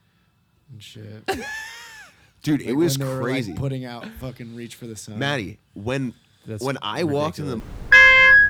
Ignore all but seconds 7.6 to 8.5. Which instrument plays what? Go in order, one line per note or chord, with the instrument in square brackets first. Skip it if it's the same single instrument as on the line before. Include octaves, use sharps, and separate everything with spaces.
[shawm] C5 [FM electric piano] G#6